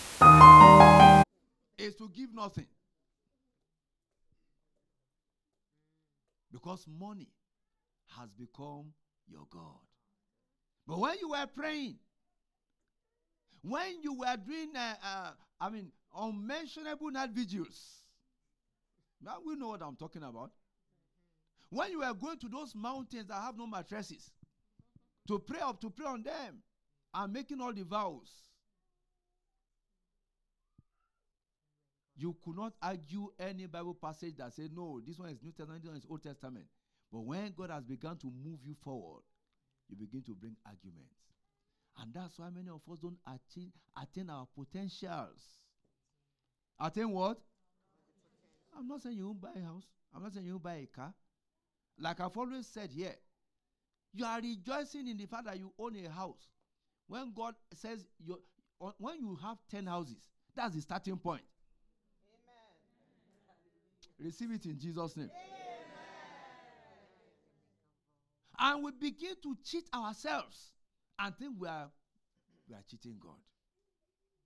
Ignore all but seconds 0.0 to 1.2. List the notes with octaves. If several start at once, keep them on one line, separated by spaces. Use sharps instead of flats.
D#2 D#6
C6
G3 A#5
G#5
G3 G5